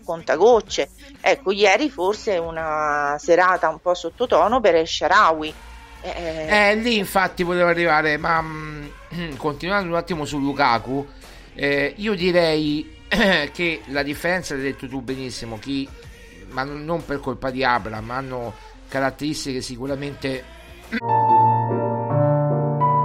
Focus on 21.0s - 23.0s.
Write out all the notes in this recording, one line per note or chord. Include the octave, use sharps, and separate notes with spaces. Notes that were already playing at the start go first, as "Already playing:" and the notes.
Already playing: A#2 G3 A#3 A#5
A5
A#2 A5
G3 A#3
D3
G3 A#3
B5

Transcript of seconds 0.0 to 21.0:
contagocce. Ecco, ieri forse una serata un po' sottotono per El Sharawi. Eh, eh, lì infatti volevo arrivare, ma mh, mm, continuando un attimo su Lukaku, eh, io direi che la differenza l'hai detto tu benissimo, chi, ma non per colpa di Abram, hanno caratteristiche sicuramente